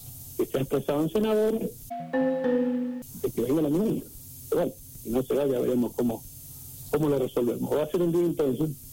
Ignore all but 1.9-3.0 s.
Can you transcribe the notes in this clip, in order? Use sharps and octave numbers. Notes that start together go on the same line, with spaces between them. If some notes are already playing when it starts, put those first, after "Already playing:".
Already playing: B3 F5
E3
C4 C5
E3
B3 D4 B4
B3